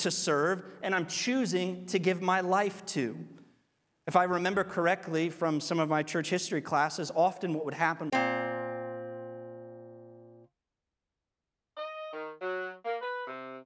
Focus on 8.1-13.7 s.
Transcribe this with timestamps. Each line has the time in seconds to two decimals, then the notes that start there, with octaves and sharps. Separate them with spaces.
8.12 A#2 C4
11.77 D#5
12.13 D#3
12.41 F#3
12.85 A#3
13.02 B4
13.27 C3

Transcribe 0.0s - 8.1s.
to serve, and I'm choosing to give my life to. If I remember correctly from some of my church history classes, often what would happen